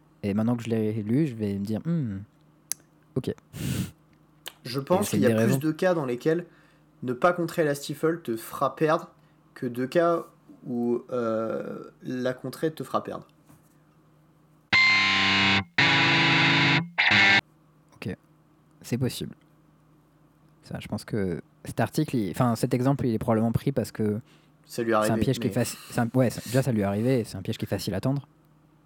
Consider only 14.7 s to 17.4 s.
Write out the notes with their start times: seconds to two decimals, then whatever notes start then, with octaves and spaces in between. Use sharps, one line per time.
14.73 G2 C6
15.79 C#3 E3
17.11 G#2 G3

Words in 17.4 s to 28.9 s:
C'est possible. Ça, je pense que cet article, il- enfin cet exemple, il est probablement pris parce que Ça lui est c'est un piège qui est facile. un- Ouais, déjà ça lui est arrivé. C'est un piège qui est facile à tendre